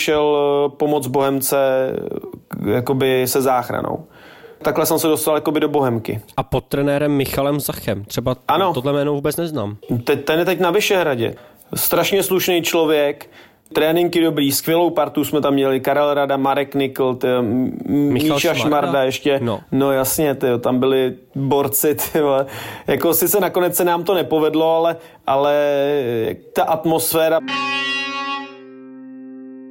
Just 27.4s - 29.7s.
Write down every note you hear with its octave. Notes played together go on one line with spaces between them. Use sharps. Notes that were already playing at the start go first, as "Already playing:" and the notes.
Already playing: C3 C4
C#4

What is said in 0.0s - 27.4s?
šel eh, pomoct Bohemce eh, jakoby se záchranou. Takhle jsem se dostal jakoby do Bohemky. A pod trenérem Michalem Zachem. Třeba ano. tohle jméno vůbec neznám. Te, ten je teď na Vyšehradě. Strašně slušný člověk, Tréninky dobrý, skvělou partu jsme tam měli, Karel Rada, Marek Nikl, ty, Míša Šmarda, ještě, no, no jasně, ty, tam byli borci, ty, jako sice nakonec se nám to nepovedlo, ale, ale ta atmosféra